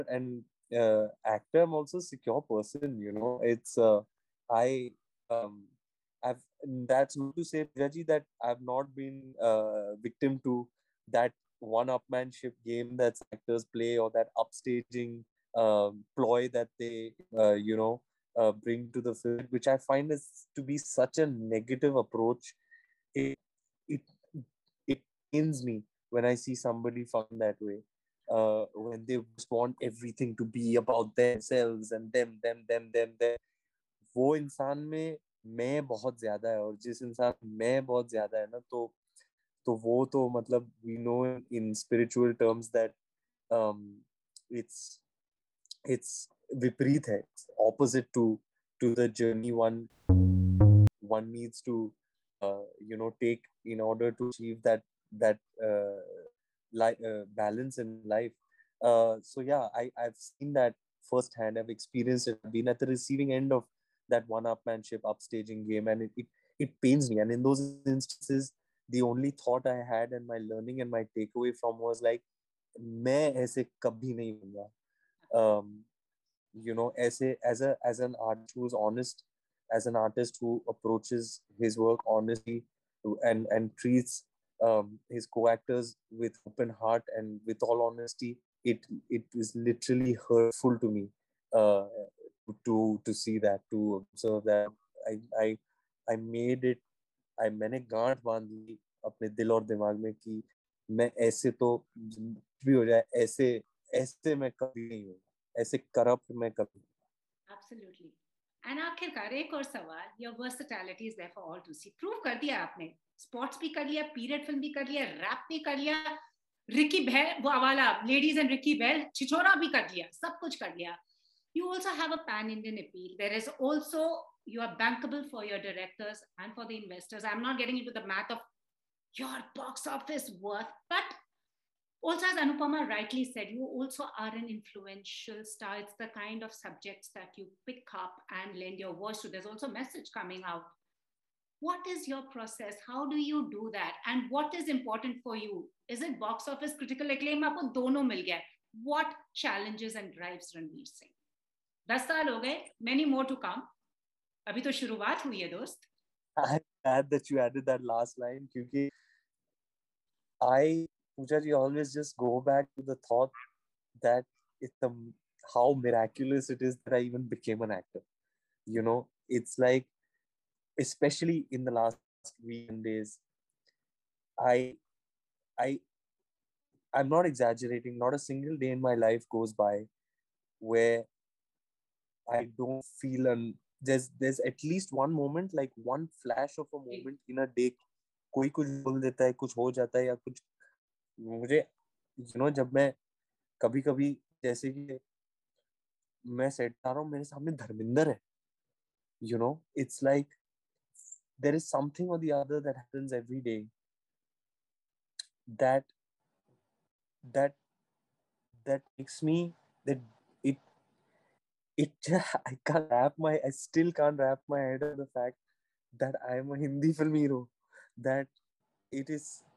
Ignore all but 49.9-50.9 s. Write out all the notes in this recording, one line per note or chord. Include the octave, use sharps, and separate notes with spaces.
F#2
G#2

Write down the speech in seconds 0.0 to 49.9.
and uh, actor. I'm also a secure person. You know, it's uh, I um I've that's not to say Jaji that I've not been uh, victim to that one-upmanship game that actors play or that upstaging um, ploy that they uh, you know uh, bring to the film, which I find is to be such a negative approach. It it it pains me when I see somebody fun that way. Uh, when they just want everything to be about themselves and them them them them them वो इंसान में मैं बहुत ज्यादा है और जिस इंसान मैं बहुत ज्यादा है ना तो तो वो तो मतलब we know in spiritual terms that um, it's it's viparit hai it's opposite to to the journey one